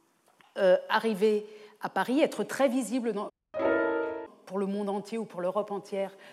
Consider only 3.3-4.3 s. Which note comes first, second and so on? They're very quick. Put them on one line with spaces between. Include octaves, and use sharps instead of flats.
D#5 C#4 E4 A4 A#4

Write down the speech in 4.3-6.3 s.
pour le monde entier ou pour l'Europe entière